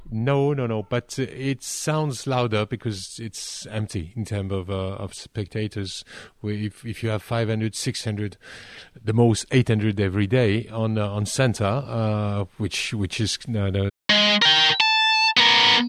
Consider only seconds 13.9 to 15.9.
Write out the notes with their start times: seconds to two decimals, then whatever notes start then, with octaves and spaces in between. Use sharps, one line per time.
14.10 G#3
14.42 A#4 G5
14.80 A5
15.37 B3 A#4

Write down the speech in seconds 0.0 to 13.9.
no, no, no. But uh, it sounds louder because it's empty in terms of uh, of spectators. If if you have 500, 600, the most 800 every day on uh, on center, uh, which which is uh, the,